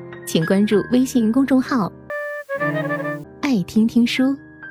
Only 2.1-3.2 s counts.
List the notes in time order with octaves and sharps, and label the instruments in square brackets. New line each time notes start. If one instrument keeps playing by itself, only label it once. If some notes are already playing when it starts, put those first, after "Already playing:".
Already playing: [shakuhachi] D5
C#5
[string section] D3 E3 [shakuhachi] D5
[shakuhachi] D#5
C#5
D5
C#5
D5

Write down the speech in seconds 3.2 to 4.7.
“爱听听书”，